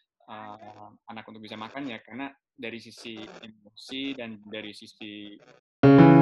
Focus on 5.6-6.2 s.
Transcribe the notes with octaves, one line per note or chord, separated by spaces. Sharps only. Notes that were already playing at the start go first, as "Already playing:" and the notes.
C#3
E3